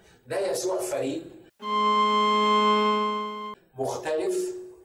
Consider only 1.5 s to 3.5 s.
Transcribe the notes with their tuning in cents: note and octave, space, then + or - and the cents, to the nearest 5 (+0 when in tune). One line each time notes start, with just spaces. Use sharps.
G#3 +30 C6 +10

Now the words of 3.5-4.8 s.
مختلف